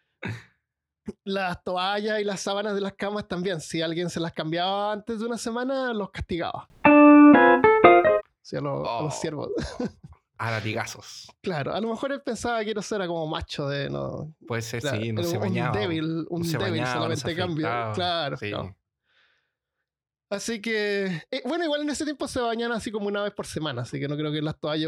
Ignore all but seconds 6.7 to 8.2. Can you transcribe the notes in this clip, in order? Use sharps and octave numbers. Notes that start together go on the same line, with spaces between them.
D4 D5 A5
C4 F4 B4 G#5
A4
F4 A#4 C5 F5 D#6
G#4 C5 D#5